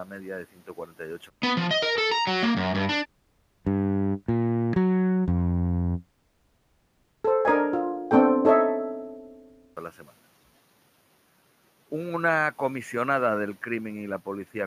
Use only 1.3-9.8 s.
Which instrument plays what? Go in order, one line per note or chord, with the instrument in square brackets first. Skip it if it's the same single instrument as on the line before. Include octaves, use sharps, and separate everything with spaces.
[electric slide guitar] B3
F3
D#5
A#4
A4
A#5
F#3
A#3
F#2
G2
D4
[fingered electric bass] G2
A#2
F#3
F2
[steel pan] A4 C5
D4 A#4 D#5 G#5
F4
B3 C4 D4 A4 G5
D#4 A4 C#5 D#5 E5